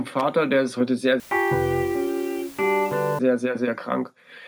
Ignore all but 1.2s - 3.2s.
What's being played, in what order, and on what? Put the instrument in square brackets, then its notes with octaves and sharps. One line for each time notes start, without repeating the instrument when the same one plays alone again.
[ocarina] F4 [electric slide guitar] G4 [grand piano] G#5 A#5 C#6
[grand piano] F1 B4
C#4
[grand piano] G3 F#4 [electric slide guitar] D4 [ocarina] G4
[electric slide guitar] D3 D4 [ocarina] B4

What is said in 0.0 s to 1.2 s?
Vater, der ist heute sehr,